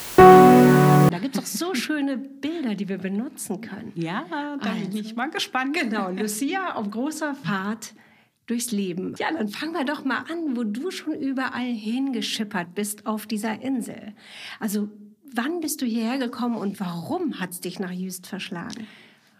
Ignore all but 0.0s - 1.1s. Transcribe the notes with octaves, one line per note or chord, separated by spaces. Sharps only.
D3 F#3 B3 F#4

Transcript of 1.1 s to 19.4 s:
Da gibt es doch so schöne Bilder, die wir benutzen können. Ja, da also, bin ich mal gespannt. Genau, Lucia auf großer Fahrt durchs Leben. Ja, dann fangen wir doch mal an, wo du schon überall hingeschippert bist auf dieser Insel. Also, wann bist du hierher gekommen und warum hat's dich nach Jüst verschlagen?